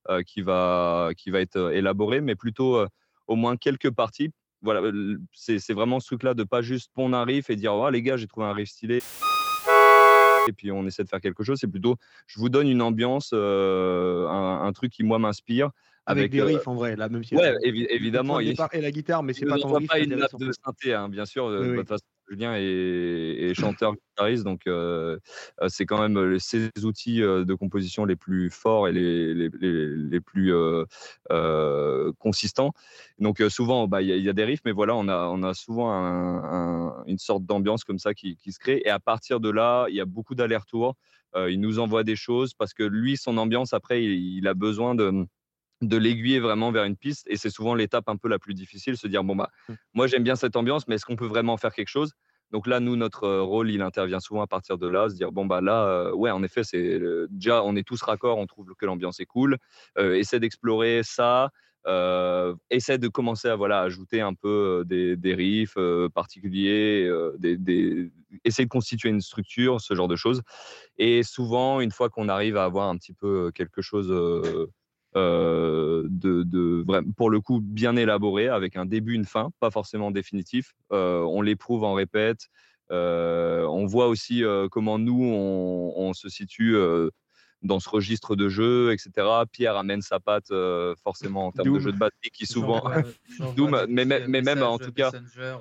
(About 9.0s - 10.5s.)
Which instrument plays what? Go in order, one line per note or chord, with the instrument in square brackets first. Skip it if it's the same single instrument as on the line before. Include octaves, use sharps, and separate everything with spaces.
[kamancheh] D#6
[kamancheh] G#4 C#6 [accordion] B4 E5